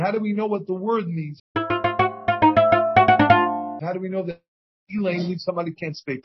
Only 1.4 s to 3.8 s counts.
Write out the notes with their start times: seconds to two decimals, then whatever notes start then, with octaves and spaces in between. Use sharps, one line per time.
1.56 E4
1.70 F4
1.84 F4
1.99 F#4
2.28 F4
2.42 D#4
2.57 E4
2.72 F4
2.96 F#4
3.08 F#4
3.19 D4
3.30 F4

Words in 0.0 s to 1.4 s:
How do we know what the word means?